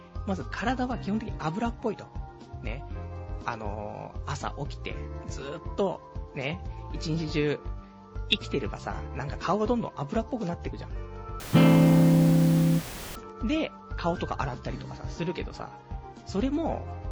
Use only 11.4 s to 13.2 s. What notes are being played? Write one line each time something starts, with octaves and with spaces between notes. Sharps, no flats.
E3 A3 C4 D4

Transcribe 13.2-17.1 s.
で、顔とか洗ったりとかさ、するけどさ、それも、